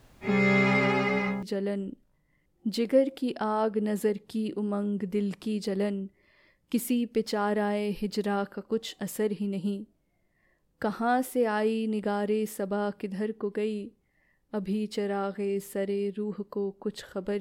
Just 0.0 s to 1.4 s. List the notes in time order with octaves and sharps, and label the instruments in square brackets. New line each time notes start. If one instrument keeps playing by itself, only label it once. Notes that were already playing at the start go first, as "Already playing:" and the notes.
[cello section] C3 G3 G#4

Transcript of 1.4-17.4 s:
जलन, जिगर की आग नज़र की उमंग दिल की जलन, किसी पे चाराए हिजरा का कुछ असर ही नहीं। कहाँ से आई निगारे सबा किधर को गई अभी चरागे सरे रूह को कुछ खबर